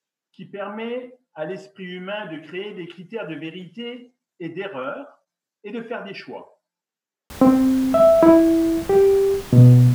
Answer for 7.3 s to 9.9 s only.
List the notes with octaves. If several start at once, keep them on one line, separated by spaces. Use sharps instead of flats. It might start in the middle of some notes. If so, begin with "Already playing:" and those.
C4
E5
E4
G4
B2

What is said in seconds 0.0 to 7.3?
qui permet à l'esprit humain de créer des critères de vérité et d'erreur et de faire des choix.